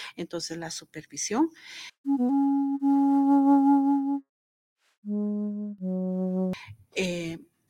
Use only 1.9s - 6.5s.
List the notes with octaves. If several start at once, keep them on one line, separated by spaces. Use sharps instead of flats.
C#4
B3
C#4
C#4
G#3
F#3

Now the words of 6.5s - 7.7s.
eh,